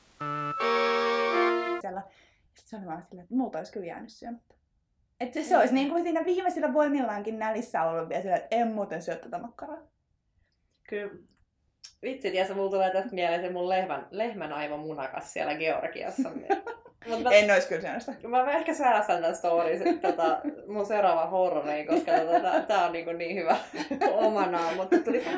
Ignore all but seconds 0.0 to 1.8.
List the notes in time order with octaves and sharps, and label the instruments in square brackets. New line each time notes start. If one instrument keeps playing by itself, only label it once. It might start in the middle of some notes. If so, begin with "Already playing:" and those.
[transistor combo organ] D3 [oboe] E6
[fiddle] A#3 [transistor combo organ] G4 C#6 D6 [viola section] C#5
[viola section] F4 [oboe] E5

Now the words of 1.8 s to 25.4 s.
siellä. Sitten se oli vaan silleen, että multa olisi kyllä jäänyt syömättä. Että se, se olisi niin kuin siinä viimeisillä voimillaankin nälissä ollut vielä silleen, että en muuten syö tätä makkaraa. Kyllä. Vitsi, tiedä, mulla tulee tästä mieleen se mun lehmän, lehmän aivo munakas siellä Georgiassa. Mut mä, En olisi kyllä sitä. mä, mä ehkä säästän tämän story tota, mun seuraava horroriin, koska tota, tää, on niin, niin hyvä omanaan, mutta tuli